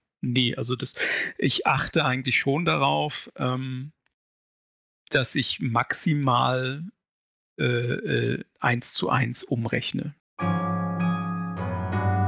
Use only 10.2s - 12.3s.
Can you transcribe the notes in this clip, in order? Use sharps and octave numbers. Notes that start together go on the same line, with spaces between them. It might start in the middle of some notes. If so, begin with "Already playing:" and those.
G#2 F3 C#4 G#5 D6
F3 G#5 D#6
F#2 A2 B3
G2 G#3 D4 F#4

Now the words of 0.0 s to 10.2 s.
nee, also das ich achte eigentlich schon darauf, ähm, dass ich maximal eins zu eins umrechne.